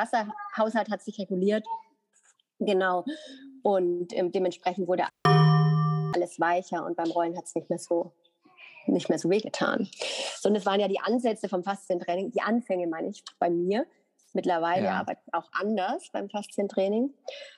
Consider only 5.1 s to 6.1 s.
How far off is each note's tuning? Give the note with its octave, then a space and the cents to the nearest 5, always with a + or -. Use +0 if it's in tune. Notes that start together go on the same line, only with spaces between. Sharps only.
D#3 +0 G4 +0 D6 +0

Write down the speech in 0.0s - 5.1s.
Wasserhaushalt hat sich reguliert. Genau. Und ähm, dementsprechend wurde